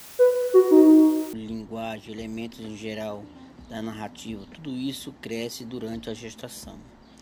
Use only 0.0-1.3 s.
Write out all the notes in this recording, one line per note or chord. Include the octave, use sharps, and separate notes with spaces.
B4
F#4
D#4